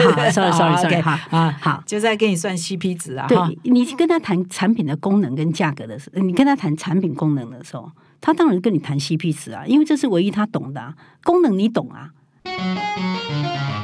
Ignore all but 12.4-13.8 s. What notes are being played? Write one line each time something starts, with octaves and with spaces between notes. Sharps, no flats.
F#4
F#3
G#4
F#3
A#4
D3
F4
C#3
G#2